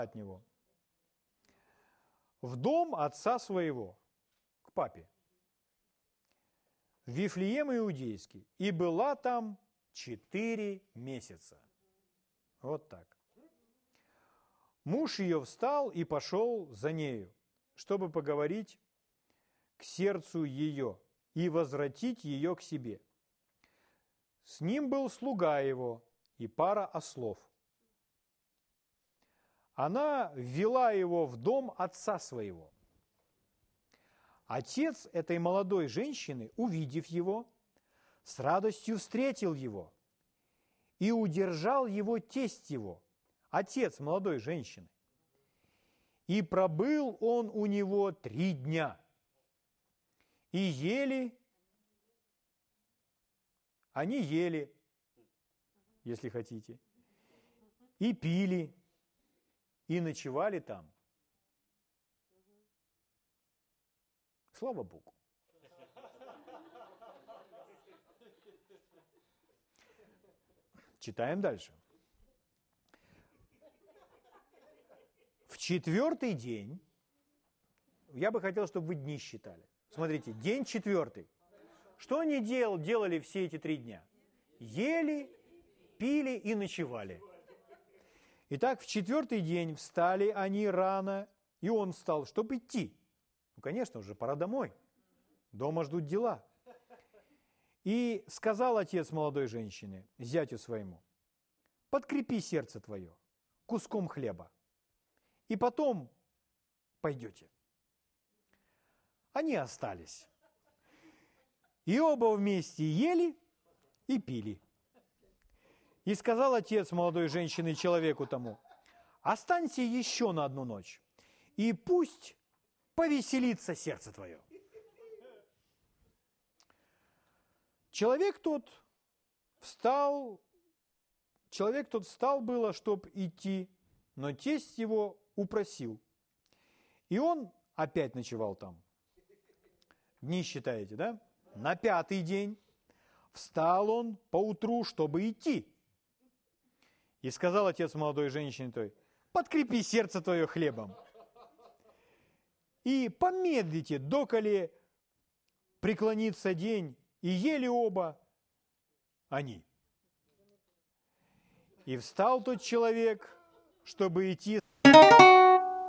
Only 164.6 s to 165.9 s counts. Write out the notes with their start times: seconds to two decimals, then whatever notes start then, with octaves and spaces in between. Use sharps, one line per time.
164.85 C#4
164.93 D#4
165.02 G4
165.11 A#4
165.19 F#4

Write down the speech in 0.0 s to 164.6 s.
от него. В дом отца своего, к папе. в Вифлеем Иудейский, и была там четыре месяца. Вот так. Муж ее встал и пошел за нею, чтобы поговорить к сердцу ее и возвратить ее к себе. С ним был слуга его и пара ослов. Она ввела его в дом отца своего. Отец этой молодой женщины, увидев его, с радостью встретил его и удержал его тесть его, отец молодой женщины. И пробыл он у него три дня. И ели, они ели, если хотите, и пили, и ночевали там. Слава Богу. Читаем дальше. В четвертый день, я бы хотел, чтобы вы дни считали. Смотрите, день четвертый. Что они дел, делали все эти три дня? Ели, пили и ночевали. Итак, в четвертый день встали они рано, и он встал, чтобы идти. Ну, конечно, уже пора домой. Дома ждут дела. И сказал отец молодой женщине, зятю своему, подкрепи сердце твое куском хлеба, и потом пойдете. Они остались. И оба вместе ели и пили. И сказал отец молодой женщины человеку тому, останься еще на одну ночь, и пусть повеселится сердце твое. Человек тот встал, человек тот встал было, чтобы идти, но тесть его упросил. И он опять ночевал там. Дни считаете, да? На пятый день встал он поутру, чтобы идти. И сказал отец молодой женщине той, подкрепи сердце твое хлебом. И помедлите, доколе преклонится день, и ели оба они. И встал тот человек, чтобы идти